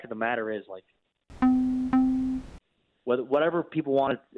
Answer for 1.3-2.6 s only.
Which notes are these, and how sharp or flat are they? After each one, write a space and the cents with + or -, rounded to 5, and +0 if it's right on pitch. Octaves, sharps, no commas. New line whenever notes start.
C4 -40
C4 -15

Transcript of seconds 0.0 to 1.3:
of the matter is, like,